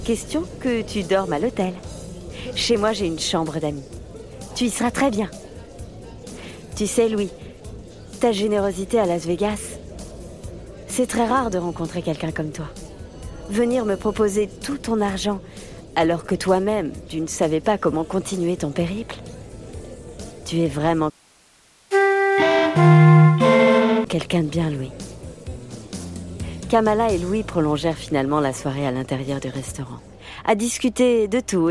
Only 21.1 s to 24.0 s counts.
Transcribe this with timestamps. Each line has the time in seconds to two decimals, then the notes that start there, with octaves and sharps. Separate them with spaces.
21.92 G4
22.40 D#4 E5
22.76 D#3 F4
23.40 A3 A#3 C5